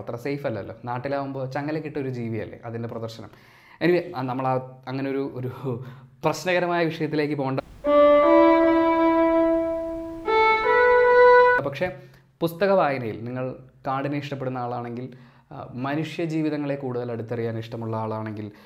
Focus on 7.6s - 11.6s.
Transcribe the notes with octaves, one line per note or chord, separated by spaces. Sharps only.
D4
E4
E4
A4
B4
B4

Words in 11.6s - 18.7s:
പക്ഷേ പുസ്തക വായനയിൽ നിങ്ങൾ കാടിനെ ഇഷ്ടപ്പെടുന്ന ആളാണെങ്കിൽ മനുഷ്യ ജീവിതങ്ങളെ കൂടുതൽ അടുത്തറിയാൻ ഇഷ്ടമുള്ള ആളാണെങ്കിൽ